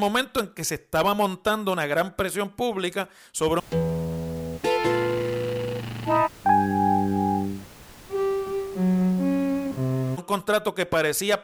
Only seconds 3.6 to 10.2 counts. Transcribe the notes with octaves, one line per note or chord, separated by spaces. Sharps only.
E2
F4 A4 B4
A#2 G#3 F4 B4 C6
D#4 E4 A5
G2 G5 G#5
G4
F#3
C#4
C3